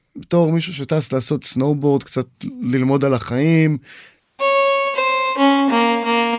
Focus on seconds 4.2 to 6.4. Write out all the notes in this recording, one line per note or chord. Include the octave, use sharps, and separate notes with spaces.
C#5
C5
C#4
A#3
A#3